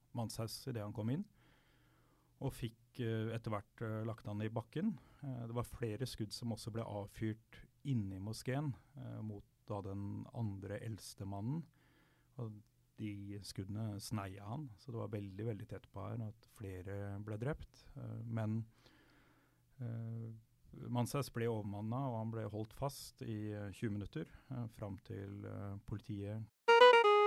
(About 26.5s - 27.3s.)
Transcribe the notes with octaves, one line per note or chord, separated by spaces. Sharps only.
A#4
B4
A#4
G#4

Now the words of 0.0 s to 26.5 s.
Manshaus idet han kom inn og fikk uh, etter hvert uh, lagt han i bakken. Uh, det var flere skudd som også ble avfyrt inni moskeen mot da den andre eldste mannen. Og de skuddene sneia han, så det var veldig veldig tett på her at flere ble drept. men Mansas ble overmanna, og han ble holdt fast i 20 minutter fram til politiet